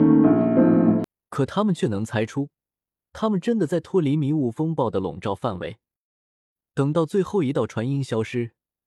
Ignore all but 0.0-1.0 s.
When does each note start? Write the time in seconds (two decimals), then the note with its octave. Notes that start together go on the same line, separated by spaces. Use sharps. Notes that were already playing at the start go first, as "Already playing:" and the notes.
Already playing: D#2 D#3 A3 C#4
0.24 A#1
0.56 A2 F3 C4 D#4
0.87 A2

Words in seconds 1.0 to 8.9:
可他们却能猜出，他们真的在脱离迷雾风暴的笼罩范围。等到最后一道传音消失，